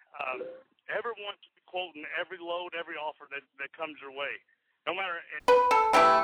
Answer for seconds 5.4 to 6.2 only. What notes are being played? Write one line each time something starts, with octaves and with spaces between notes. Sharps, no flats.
B4
A4
E3 A3 E4 G4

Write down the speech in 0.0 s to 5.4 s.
Um, everyone quoting every load, every offer that, that comes your way. No matter,